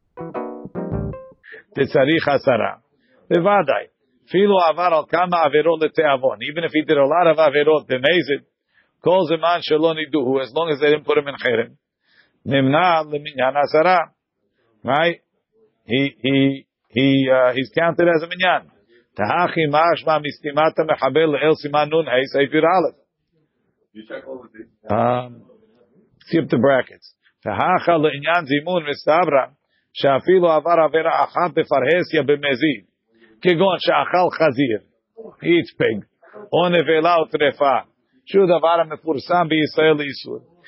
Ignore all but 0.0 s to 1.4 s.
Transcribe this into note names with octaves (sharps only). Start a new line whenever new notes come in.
E3 F#4 B4
A#3 D4 F#4 B4 D#5 E5
F3 G3 A#3 C4 D#4
A1 D2 G3
C5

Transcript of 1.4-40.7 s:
תצריך עשרה. Bevadai. Filo avar al kama averot leteavon. Even if he did a lot of averot, b'mezid, calls a man shalom niduhu, as long as they didn't put him in cherem. Nimna leminyan asara. Right? He, he, he, uh, he's counted as a minyan. Tahachi mashma mistimata mechabel el siman nun hey seifir aleph. Um, skip the brackets. והכה לעניין זימון מסתברא שאפילו עבר עבירה אחת בפרהסיה במזיד, כגון שאכל חזיר, eats pig, או נבלה או טרפה, שהוא דבר המפורסם בישראל לאיסור,